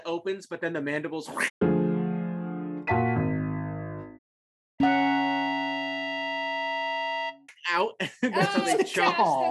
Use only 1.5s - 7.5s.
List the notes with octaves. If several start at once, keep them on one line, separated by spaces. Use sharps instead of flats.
D3 F3 A3 G#4
A#2 F#4 F5 A5 B6 D#7
G#1
C#4 E5 F#5 A#5